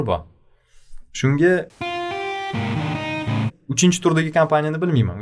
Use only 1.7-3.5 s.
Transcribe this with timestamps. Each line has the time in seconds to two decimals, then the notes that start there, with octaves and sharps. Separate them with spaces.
1.81 F4
2.11 G4
2.54 G#2 A#3
2.76 D#3 D4
2.95 D#4
3.27 A2 C#3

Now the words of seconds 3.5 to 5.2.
uchinchi turdagi kompaniyani bilmayman.